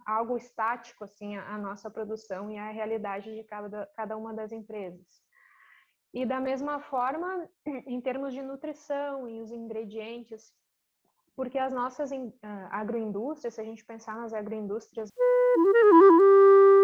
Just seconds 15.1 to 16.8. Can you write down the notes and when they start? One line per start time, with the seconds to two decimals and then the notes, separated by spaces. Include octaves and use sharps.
15.19 B4
15.56 E4
15.65 G4
15.73 A#4
15.83 G#4
15.92 E4
16.01 G4
16.10 E4
16.19 G4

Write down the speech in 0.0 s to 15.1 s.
algo estático, assim, a, a, nossa produção e a realidade de cada, cada uma das empresas. E da mesma forma, em termos de nutrição e os ingredientes, porque as nossas agroindústrias, se a gente pensar nas agroindústrias